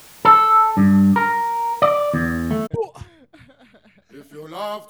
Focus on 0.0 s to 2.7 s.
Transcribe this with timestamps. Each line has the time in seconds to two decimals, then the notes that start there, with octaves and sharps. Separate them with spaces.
0.25 A4
0.77 G2
1.16 A#4
1.82 D5
2.14 E2
2.51 A3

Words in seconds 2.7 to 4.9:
If you love